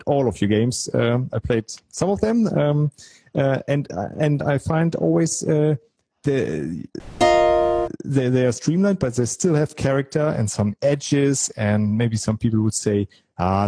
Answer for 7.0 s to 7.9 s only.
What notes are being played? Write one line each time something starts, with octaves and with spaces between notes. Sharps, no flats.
F4 A#4 D#5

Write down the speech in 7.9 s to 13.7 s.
they, they are streamlined, but they still have character and some edges. And maybe some people would say, ah,